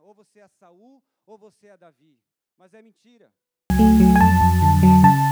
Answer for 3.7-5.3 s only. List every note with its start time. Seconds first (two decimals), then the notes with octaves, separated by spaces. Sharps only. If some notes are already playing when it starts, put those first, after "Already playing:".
Already playing: C#2 F#3 G#5
3.79 A3
4.00 F#3
4.16 G#5
4.21 F2 A5
4.41 F2
4.62 D3
4.83 F#3
5.03 C#3 A5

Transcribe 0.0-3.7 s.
Ou você é Saul, ou você é Davi. Mas é mentira.